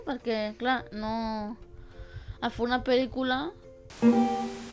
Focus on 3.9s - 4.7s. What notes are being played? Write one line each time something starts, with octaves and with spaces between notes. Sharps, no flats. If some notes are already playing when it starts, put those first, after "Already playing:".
A#3
B4
G4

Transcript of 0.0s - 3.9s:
Perquè, clar, no... A fer una pel·lícula,